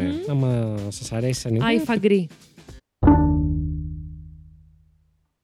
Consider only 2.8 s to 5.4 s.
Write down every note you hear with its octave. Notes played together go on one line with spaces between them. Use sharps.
F#1 D#2 D4